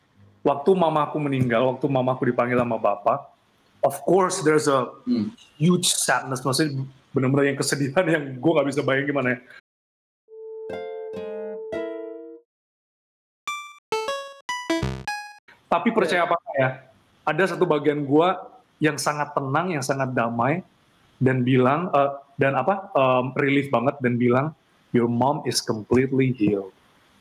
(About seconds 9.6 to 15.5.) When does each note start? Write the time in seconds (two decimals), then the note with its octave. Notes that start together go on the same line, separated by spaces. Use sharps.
10.31 A4
10.70 C5 F5
11.13 G#3 C5
11.72 E4 A#4 E5
13.47 D6
13.92 A4
14.08 C#5
14.49 B5
14.70 E4
14.82 C2
15.08 G#5